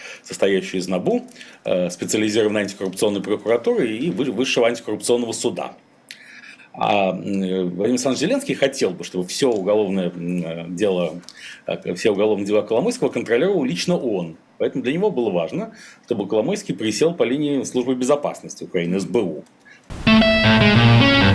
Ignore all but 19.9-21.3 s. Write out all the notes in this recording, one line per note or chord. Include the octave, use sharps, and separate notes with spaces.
A3
E5
A2
G#3
A#2
C#4
G2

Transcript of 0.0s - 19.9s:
состоящую из НАБУ, э, специализированной антикоррупционной прокуратуры и высшего антикоррупционного суда. А Владимир Александрович Зеленский хотел бы, чтобы все уголовное дело, э, все уголовные дела Коломойского контролировал лично он. Поэтому для него было важно, чтобы Коломойский присел по линии службы безопасности Украины, СБУ